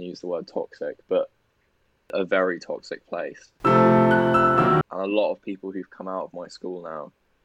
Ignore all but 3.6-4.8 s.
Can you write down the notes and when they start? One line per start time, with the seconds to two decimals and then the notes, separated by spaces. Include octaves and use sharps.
3.64 C3 F3 A3 E6
4.11 F#6
4.34 E6
4.57 D#3 F#3 A#3 E6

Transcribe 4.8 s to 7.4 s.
And a lot of people who've come out of my school now